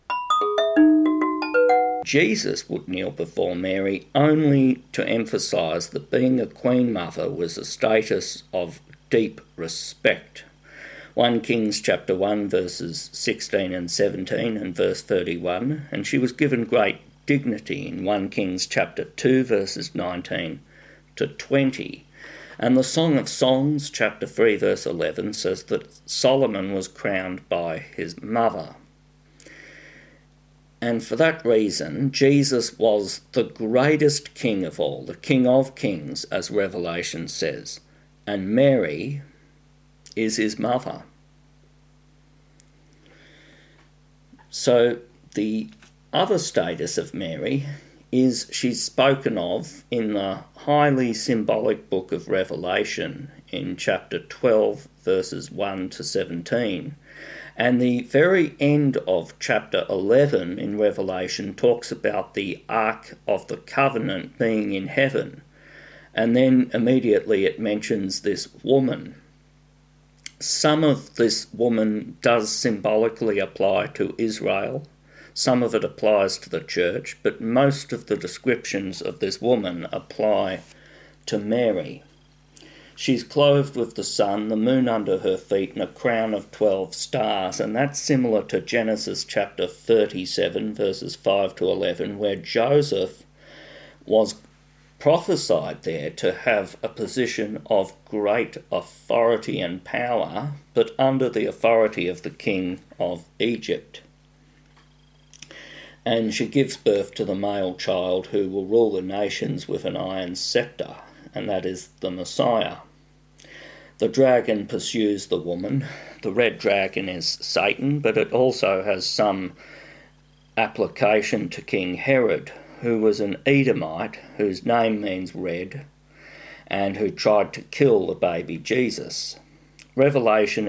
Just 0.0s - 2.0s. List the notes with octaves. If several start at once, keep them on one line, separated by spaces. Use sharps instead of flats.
B5
D#6
G#4
E5
D#4
F#4
F#4
A5
B4
F#5